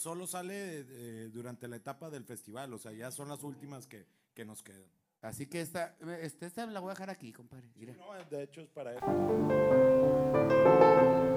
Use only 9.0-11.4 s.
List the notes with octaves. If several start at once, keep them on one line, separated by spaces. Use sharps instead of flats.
G4
G1 F4
A3
D3
C5
C3 C5
D2
A2 D5
C5
A1 A4
A4
C3 C5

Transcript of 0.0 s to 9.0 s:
solo sale eh, durante la etapa del festival, o sea, ya son las últimas que, que nos quedan. Así que esta, este, esta la voy a dejar aquí, compadre. Mira. No, de hecho es para eso.